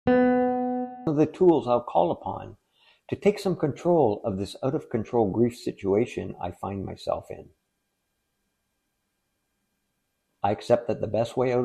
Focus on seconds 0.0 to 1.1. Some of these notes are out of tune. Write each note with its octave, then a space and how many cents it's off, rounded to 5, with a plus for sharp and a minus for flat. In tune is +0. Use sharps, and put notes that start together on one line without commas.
B3 +20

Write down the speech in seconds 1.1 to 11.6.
of the tools I'll call upon to take some control of this out of control grief situation I find myself in. I accept that the best way out